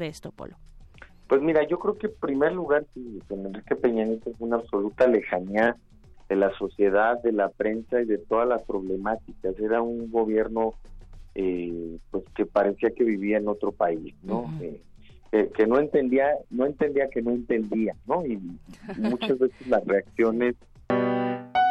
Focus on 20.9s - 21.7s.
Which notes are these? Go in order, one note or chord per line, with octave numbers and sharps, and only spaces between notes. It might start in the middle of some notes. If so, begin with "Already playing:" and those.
Already playing: B2 G3 B3 G5
F#5